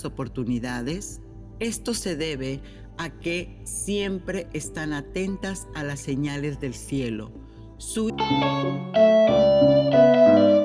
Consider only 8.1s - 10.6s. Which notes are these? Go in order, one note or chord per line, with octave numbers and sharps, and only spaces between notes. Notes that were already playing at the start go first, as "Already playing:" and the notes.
Already playing: C#2
A4
C#3
C#5
F#3
A3 E5
C#2 D5
C#3
B3 E5
E5
G#2
D5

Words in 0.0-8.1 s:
oportunidades? Esto se debe a que siempre están atentas a las señales del cielo. Su